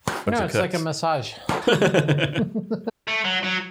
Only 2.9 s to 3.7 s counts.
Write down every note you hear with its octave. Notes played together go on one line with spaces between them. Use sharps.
A3
F#3
F#3